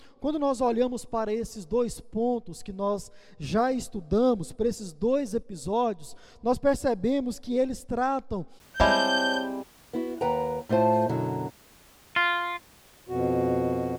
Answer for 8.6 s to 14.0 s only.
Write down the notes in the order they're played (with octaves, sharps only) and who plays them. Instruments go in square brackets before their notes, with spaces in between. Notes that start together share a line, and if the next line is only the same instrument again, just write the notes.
[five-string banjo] G3 G#3 E4 [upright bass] C4 [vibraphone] C5 C#5 A5 [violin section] G6
[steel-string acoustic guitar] B3 E4 F#4
D#2 B4 F#5 G5 A#5
A2 A3 F4 C5 A5
F#2 B2 D3 F#3
[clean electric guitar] F4
[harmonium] F2 B2 F#4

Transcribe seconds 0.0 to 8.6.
quando nós olhamos para esses dois pontos que nós já estudamos, para esses dois episódios, nós percebemos que eles tratam